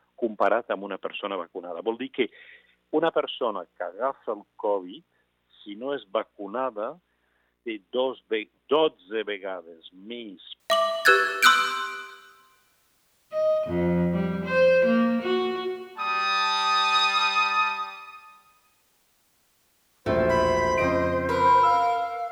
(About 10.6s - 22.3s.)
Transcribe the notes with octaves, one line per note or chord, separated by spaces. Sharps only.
E5 D6 F#7
G4 B4 E6 F#6 G#6 A6
C6 D#6 E6 F#6 G6 D7
D#5
F2
G3
C5
A#3
F#4
G3 A5 D#6
E1 A#1 A3 C5
B5
F2 C#3 D#5 D7
A#4 B4
F5 E6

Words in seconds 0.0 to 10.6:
comparat amb una persona vacunada. Vol dir que una persona que agafa el Covid, si no és vacunada, té dos, 12 vegades més